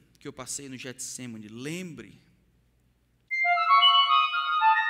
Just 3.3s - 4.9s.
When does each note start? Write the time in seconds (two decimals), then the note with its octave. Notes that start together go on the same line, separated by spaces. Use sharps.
3.31 C7
3.44 F5
3.56 E6
3.69 C#6
3.81 F#7
3.94 C#6
4.08 D#6
4.33 F6
4.47 D#6
4.61 A5
4.75 A#6